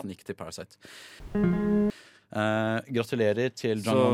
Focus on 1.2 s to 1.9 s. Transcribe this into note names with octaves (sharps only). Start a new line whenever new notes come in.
G#3
F3
G#3